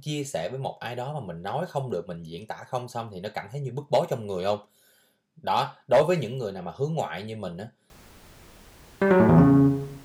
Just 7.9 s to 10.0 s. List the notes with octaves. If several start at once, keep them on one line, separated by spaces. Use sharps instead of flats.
G3
F#3
A2
E2
C#3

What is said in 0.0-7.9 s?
chia sẻ với một ai đó mà mình nói không được mình diễn tả không xong thì nó cảm thấy như bức bối trong người không? Đó đối với những người nào mà hướng ngoại như mình á